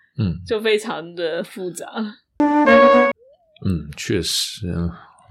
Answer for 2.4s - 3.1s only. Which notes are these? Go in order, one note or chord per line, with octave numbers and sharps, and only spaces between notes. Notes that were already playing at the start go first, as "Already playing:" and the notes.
Already playing: D4
A#3 C#5
B3
B3